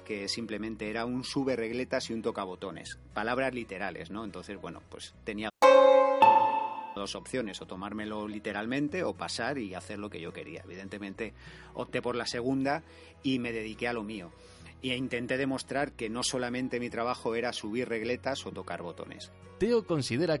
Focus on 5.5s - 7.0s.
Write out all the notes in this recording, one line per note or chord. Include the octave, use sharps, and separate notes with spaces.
C#4 C5
A5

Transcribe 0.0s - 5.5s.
que simplemente era un sube regletas y un tocabotones. Palabras literales, ¿no? Entonces, bueno, pues tenía